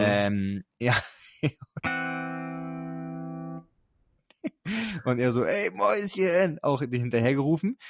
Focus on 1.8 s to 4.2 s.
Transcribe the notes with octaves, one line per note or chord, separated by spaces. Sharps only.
E3 C4 F#5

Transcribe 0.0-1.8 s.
Ähm, ja.